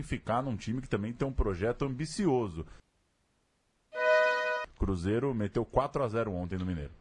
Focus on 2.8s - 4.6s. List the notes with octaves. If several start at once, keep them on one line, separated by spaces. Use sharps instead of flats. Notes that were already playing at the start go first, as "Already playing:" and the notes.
B4 D#5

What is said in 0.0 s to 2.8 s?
ficar num time que também tem um projeto ambicioso.